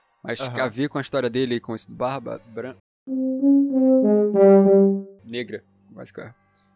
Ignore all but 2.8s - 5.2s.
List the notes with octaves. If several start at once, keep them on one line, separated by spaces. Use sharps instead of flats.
C4
C#4
C4
G#3
G3
G3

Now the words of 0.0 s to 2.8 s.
mas Aham. a ver com a história dele com esse do Barba Bran...